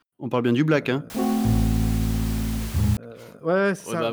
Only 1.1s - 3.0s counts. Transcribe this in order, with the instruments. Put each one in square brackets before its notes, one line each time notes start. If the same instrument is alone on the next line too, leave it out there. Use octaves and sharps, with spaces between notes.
[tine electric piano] A3 C4 F#4
[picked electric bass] A1
D#1 G#2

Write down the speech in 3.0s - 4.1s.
Euh, ouais, c'est ça.